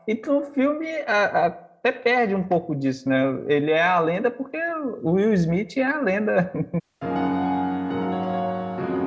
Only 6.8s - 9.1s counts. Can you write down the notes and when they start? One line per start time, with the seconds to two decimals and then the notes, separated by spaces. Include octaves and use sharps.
7.01 F#2 C#3 F3 A#3 D#4 F5
7.10 G#5
7.16 F#5
7.32 F#5
7.45 G#5
7.89 G#2 F#3 A#3 F#5
8.01 F5
8.12 C#5
8.23 F5
8.33 C#5
8.77 F2 C#3 F3 G#3 F#4